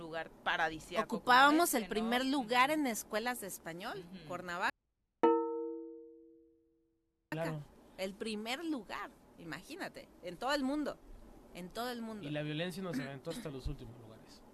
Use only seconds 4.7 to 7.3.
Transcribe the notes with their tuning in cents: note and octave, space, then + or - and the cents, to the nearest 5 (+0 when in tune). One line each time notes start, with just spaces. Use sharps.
E4 +0 A#4 +0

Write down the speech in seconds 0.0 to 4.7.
lugar paradisíaco. Ocupábamos este, el ¿no? primer lugar en escuelas de español. Cuernavaca.